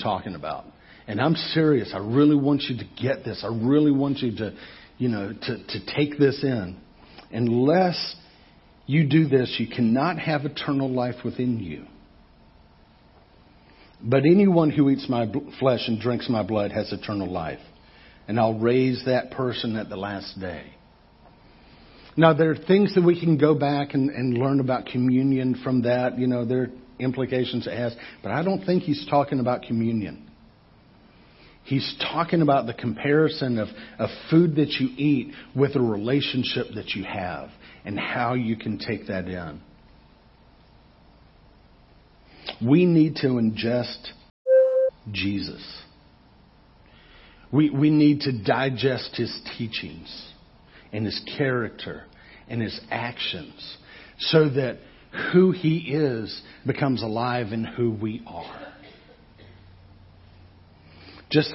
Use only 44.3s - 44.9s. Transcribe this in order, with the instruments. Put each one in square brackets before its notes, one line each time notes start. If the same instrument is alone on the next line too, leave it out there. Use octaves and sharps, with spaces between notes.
[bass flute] C5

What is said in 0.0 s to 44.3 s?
talking about. And I'm serious. I really want you to get this. I really want you to, you know, to, to take this in. Unless you do this, you cannot have eternal life within you. But anyone who eats my flesh and drinks my blood has eternal life. And I'll raise that person at the last day. Now, there are things that we can go back and, and learn about communion from that. You know, there are implications it has. But I don't think he's talking about communion. He's talking about the comparison of, of food that you eat with a relationship that you have and how you can take that in. We need to ingest